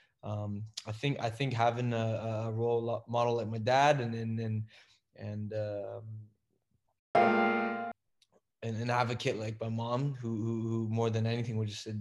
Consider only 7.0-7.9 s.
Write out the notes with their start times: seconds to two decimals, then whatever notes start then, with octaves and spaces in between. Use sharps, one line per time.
7.15 A#2 G#3 A3 A#4 B4 F5 G5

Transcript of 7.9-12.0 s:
and an advocate like my mom, who, who, who more than anything would just said,